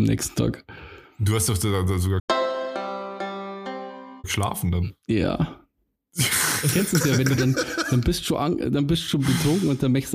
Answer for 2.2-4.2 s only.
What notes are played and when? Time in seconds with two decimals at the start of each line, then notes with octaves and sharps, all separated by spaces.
2.30 C4 C5 E5
2.76 G3
3.20 G3
3.66 C4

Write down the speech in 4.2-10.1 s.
geschlafen dann. Ja. Kennst es ja, wenn du dann, dann bist du an, dann bist du schon betrunken und dann möchtest